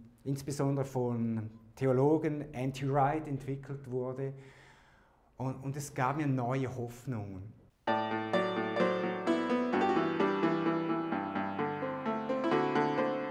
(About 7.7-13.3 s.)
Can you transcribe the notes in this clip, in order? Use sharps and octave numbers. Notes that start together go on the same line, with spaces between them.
A2 D5
A2
F#3 D5
A2
D5
F#3 C5
F#3
B3 E4
B3
G2 F#4
G4
F#4
E3
G3 D4
E3
E3
E3
G2
G2
D3
C4
A3
C4
E4
D3 F#4
D3
D3 C5